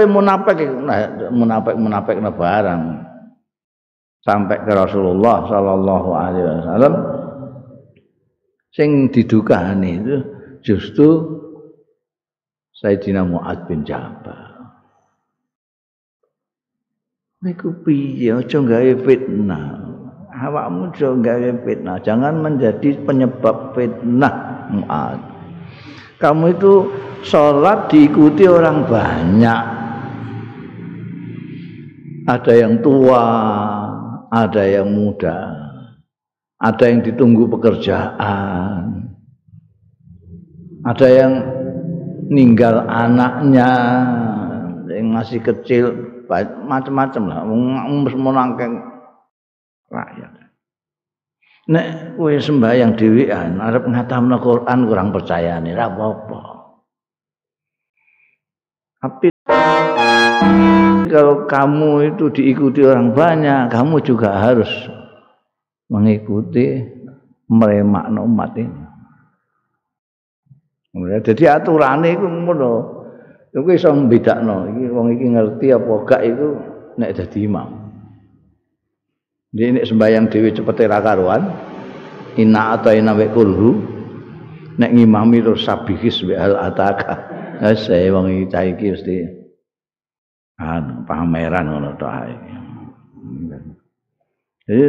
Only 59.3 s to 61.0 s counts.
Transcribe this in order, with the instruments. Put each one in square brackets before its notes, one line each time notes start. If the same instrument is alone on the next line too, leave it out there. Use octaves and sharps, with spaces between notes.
[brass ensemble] D#3 E3 C4 [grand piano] A#4 D5 D#5
[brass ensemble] A#2 A#3 G#5
[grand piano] G2 [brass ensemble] E4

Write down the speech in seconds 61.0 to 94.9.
kalau kamu itu diikuti orang banyak, kamu juga harus mengikuti meremak umat ini. Jadi aturan itu ngono. Iku iso mbedakno, iki wong iki ngerti apa gak iku nek dadi imam. Jadi nek sembahyang dhewe cepete ra karuan, inna ataina wa kulhu nek ngimami terus sabihis wa al ataka. Saya wong iki cah iki mesti anu pameran ngono tok ae. Jadi